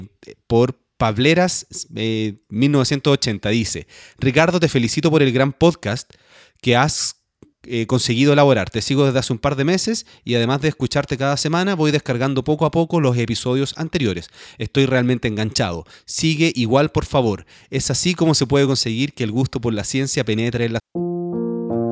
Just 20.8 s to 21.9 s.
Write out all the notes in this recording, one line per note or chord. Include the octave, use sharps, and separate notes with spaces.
F3
A#3
A#2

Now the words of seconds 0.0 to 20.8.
por Pableras 1980 eh, dice, Ricardo, te felicito por el gran podcast que has eh, conseguido elaborar. Te sigo desde hace un par de meses y además de escucharte cada semana, voy descargando poco a poco los episodios anteriores. Estoy realmente enganchado. Sigue igual, por favor. Es así como se puede conseguir que el gusto por la ciencia penetre en la